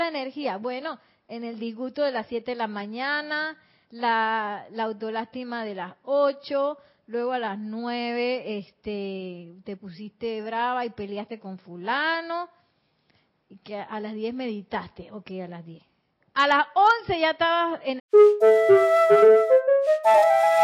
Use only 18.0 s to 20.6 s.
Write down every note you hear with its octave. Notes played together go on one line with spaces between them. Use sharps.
G#4
A4 E5
G4
G#4
A4
C5
C#5
D#5
E5 A5
D#5 G#5
E5
G5
G#5